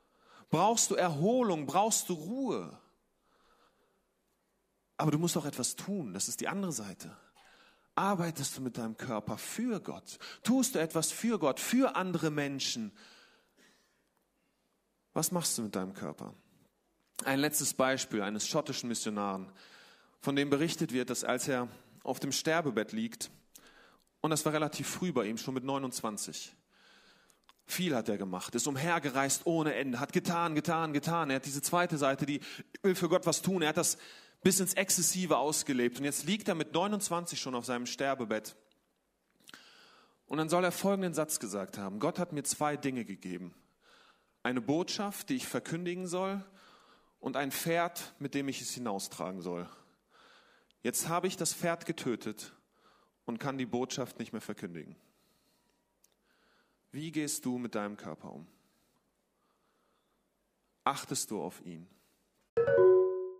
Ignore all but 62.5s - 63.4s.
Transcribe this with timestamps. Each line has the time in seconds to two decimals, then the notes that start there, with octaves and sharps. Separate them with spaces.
62.57 A#4
62.67 C#5
62.77 F#4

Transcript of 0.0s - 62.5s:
Brauchst du Erholung, brauchst du Ruhe. Aber du musst auch etwas tun. Das ist die andere Seite. Arbeitest du mit deinem Körper für Gott? Tust du etwas für Gott, für andere Menschen? Was machst du mit deinem Körper? Ein letztes Beispiel eines schottischen Missionaren, von dem berichtet wird, dass als er auf dem Sterbebett liegt. Und das war relativ früh bei ihm, schon mit 29. Viel hat er gemacht, ist umhergereist ohne Ende, hat getan, getan, getan. Er hat diese zweite Seite, die will für Gott was tun. Er hat das bis ins Exzessive ausgelebt. Und jetzt liegt er mit 29 schon auf seinem Sterbebett. Und dann soll er folgenden Satz gesagt haben. Gott hat mir zwei Dinge gegeben. Eine Botschaft, die ich verkündigen soll und ein Pferd, mit dem ich es hinaustragen soll. Jetzt habe ich das Pferd getötet und kann die Botschaft nicht mehr verkündigen. Wie gehst du mit deinem Körper um? Achtest du auf ihn?